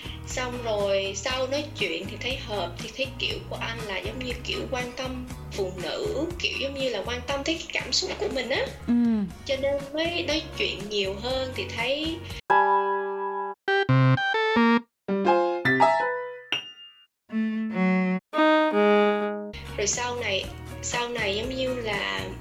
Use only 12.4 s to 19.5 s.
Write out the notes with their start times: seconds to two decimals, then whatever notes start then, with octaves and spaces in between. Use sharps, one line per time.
12.50 G3 G#5 A5 B5
13.68 G4
13.89 C3
14.17 G5
14.34 A4
14.56 A#3
15.08 G3
15.25 F4 C5 G#5
15.65 C3 A6 B6
15.80 E5 G#5 A#5
16.00 B4
16.52 F7
17.31 A3
17.72 F#3
18.34 D#4
18.73 G#3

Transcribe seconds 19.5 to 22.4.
rồi sau này sau này giống như là